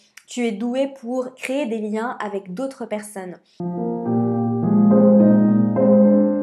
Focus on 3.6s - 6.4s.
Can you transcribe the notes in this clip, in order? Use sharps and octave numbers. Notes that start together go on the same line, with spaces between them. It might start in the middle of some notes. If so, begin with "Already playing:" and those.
Already playing: F3
A#3
A#2 G4
A#2 G4
F3 G#3 G#4
G#3 C4 C5
A#2 D#4 D#5
A#2
G#3 C4 C5
D4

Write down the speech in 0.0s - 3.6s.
Tu es doué pour créer des liens avec d'autres personnes.